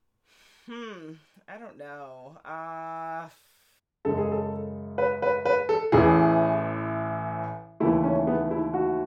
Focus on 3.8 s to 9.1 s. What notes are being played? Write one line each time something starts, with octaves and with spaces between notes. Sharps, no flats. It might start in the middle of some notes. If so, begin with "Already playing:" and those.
F#2 C#3 G#3 A4
G#4
A4
B4
B4
B4
A4
A1 A2 E3 G#4
D#2 C#3 E3 A3 E4
C#4
B3
E4
F#4